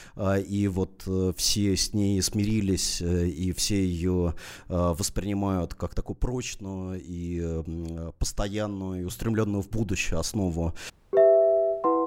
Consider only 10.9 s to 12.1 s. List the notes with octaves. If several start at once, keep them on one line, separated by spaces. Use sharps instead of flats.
G4 B4 E5
E4 B4 F#5 C6